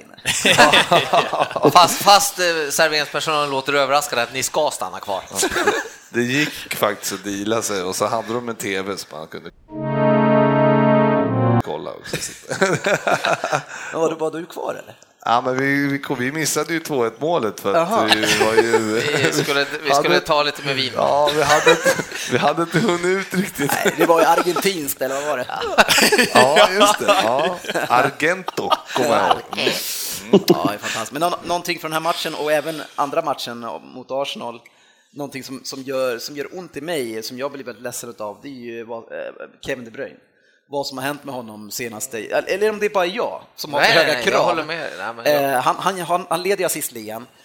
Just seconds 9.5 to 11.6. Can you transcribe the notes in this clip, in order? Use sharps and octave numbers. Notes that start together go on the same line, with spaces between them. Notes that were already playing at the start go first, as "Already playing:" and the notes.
C#3 A3 D#4
A#2 F#3 C4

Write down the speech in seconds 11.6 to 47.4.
kolla också. Så- Men var det bara du kvar eller? Ja, men vi, vi, vi missade ju 2-1 målet för att vi var ju... Vi skulle, vi skulle hade- ta lite med vin. Ja, vi hade, inte, vi hade inte hunnit ut riktigt. Nej, det var ju argentinskt, eller vad var det? Ja, just det. Ja. Argento kommer jag ihåg. Mm. Ja, det är fantastiskt. Men nå- någonting från den här matchen och även andra matchen mot Arsenal, någonting som, som, gör, som gör ont i mig, som jag blir väldigt ledsen av, det är ju eh, Kevin De Bruyne. Vad som har hänt med honom senaste, eller om det är bara jag som har Nej, höga nej, krav. Nej, jag- Eh, han, han, han, han leder assistligan,